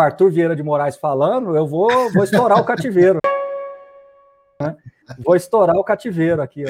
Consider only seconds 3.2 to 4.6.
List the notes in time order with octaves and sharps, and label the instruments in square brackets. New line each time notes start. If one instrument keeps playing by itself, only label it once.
[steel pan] C#5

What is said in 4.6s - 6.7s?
né? Vou estourar o cativeiro aqui,